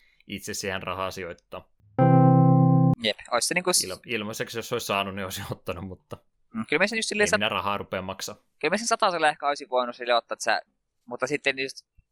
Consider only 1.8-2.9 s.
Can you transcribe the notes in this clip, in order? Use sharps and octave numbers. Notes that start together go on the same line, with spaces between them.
C3 E3 C4